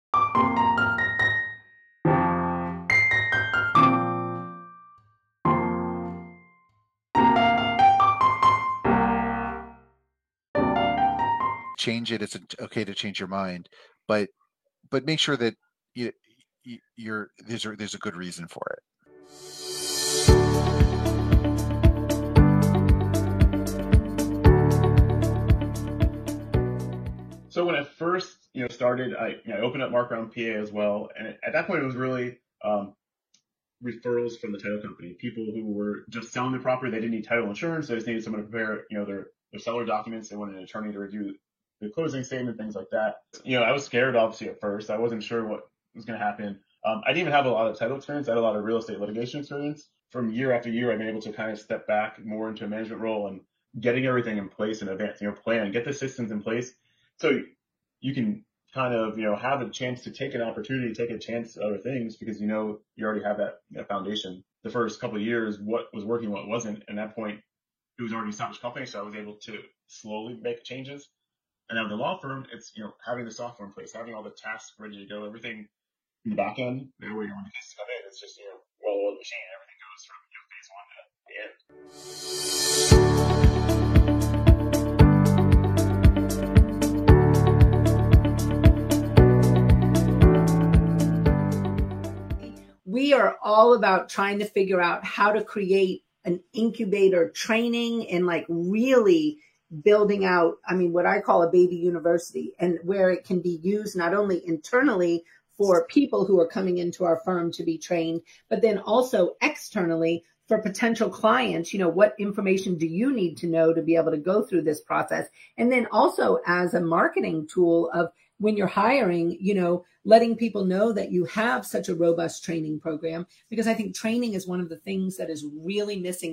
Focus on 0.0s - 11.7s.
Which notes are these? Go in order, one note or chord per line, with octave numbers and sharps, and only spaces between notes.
D6
F2 C3 A#3 C6
A#5
F6
A#6
A#6
F2 C3 F3
C7
A#6
G6
F6
A#2 F3 C4 D6
F2 C3 F3 A#3 C6
D2 C3 A#3 A#5
F5
F5
G5
D6
C6
C6
C2 C3 A#3
D2 C3 G3 A#3 D5
F5
G5
A#5
C6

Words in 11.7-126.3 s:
change it. It's okay to change your mind, but but make sure that you you're there's a, there's a good reason for it. So when I first you know started, I you know, I opened up Mark Around PA as well, and at that point it was really um, referrals from the title company, people who were just selling the property. They didn't need title insurance. They just needed someone to prepare you know their their seller documents. They wanted an attorney to review the closing statement, things like that. You know, I was scared obviously at first. I wasn't sure what was going to happen. Um, I didn't even have a lot of title experience. I had a lot of real estate litigation experience. From year after year, I've been able to kind of step back more into a management role and getting everything in place in advance, you know, plan, get the systems in place so you can kind of, you know, have a chance to take an opportunity, take a chance at other things because you know you already have that, that foundation. The first couple of years, what was working, what wasn't. And at that point, it was already established company, so I was able to slowly make changes. And now the law firm, it's you know having the software in place, having all the tasks ready to go, everything in the back end. That way, when the cases come in, it's just you know well-oiled machine. Everything goes from you know, phase one to the end. we are all about trying to figure out how to create an incubator training and like really building out, I mean, what I call a baby university and where it can be used not only internally for people who are coming into our firm to be trained, but then also externally for potential clients, you know, what information do you need to know to be able to go through this process? And then also as a marketing tool of when you're hiring, you know, letting people know that you have such a robust training program, because I think training is one of the things that is really missing